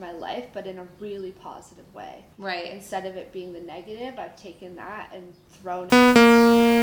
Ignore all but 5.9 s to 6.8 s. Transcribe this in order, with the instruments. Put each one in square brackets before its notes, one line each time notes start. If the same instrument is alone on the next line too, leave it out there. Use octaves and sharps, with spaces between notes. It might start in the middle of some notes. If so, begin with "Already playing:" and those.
[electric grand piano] B3
A#3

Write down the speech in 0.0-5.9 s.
my life, but in a really positive way. Right. Instead of it being the negative, I've taken that and thrown